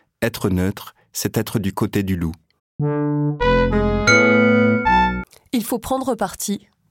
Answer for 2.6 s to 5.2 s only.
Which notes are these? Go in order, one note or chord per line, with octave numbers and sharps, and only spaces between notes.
D3
F1 B4
G#3 G#4
A2 B3 F6 C#7
B1 A5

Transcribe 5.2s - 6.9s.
Il faut prendre parti.